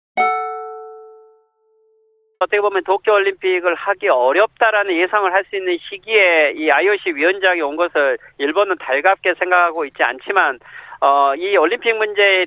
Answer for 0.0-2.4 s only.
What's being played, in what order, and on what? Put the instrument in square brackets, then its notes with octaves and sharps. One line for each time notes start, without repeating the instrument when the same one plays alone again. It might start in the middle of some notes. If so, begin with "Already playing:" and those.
[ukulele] A4 F#5